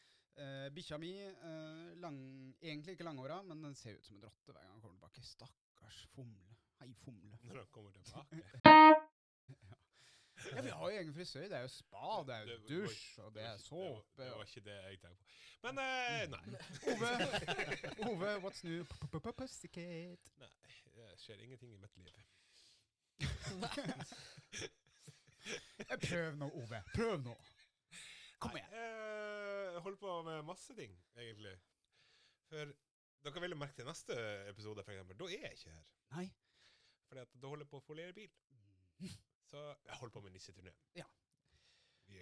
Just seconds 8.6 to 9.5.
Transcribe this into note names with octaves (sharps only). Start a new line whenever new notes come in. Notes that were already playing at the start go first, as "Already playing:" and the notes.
D#4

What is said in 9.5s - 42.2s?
Ja, Vi har jo egen frisør. Det er jo spa, det er jo dusj, og det er såpe. Det var, ikke det jeg tenkte på. Men eh, nei. Ove, Ove, what's new? Pussycat. nei. Det skjer ingenting i mitt liv. Eh, Prøv nå, Ove. Prøv nå. Kom igjen. Jeg holder på med masse ting, egentlig. For dere vil jo merke til neste episode, eksempel. Da er jeg ikke her. Nei. Fordi at da holder jeg på å foliere bil. Så jeg holder på med nisseturné. Ja.